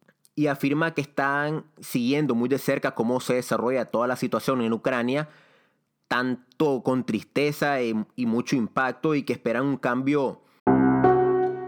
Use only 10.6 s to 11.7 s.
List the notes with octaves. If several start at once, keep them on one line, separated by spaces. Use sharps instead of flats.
C2
F#4